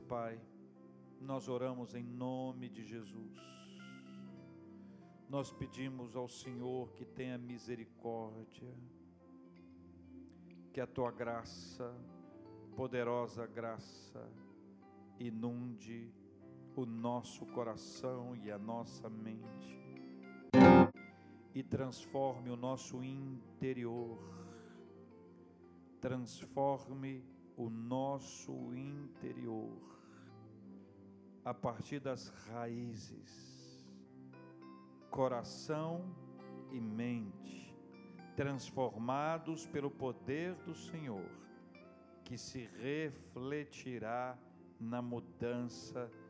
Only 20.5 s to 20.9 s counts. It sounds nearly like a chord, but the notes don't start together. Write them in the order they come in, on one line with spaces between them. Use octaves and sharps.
C3 G3 F#2 F3